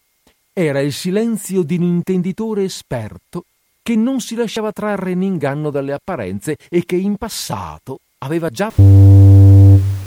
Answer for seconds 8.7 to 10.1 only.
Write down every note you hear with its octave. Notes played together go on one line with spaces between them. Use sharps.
G2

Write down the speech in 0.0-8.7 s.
Era il silenzio di un intenditore esperto che non si lasciava trarre in inganno dalle apparenze e che in passato aveva già